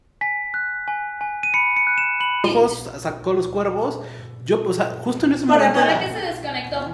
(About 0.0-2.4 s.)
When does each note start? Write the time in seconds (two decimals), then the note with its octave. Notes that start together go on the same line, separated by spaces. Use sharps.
0.21 G#5 B6
0.54 F#6
0.88 G#5
1.21 G#5
1.43 D#7
1.54 B5 C#7
1.76 C#7
1.87 F#6
1.98 E7
2.20 B5 F#7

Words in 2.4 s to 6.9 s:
ojos, sacó los cuervos. Yo, o sea, justo en ese Para momento, ¿Para qué se desconectó?